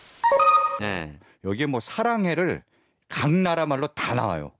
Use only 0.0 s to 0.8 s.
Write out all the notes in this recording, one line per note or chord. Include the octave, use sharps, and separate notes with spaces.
A#5
C#5
D#6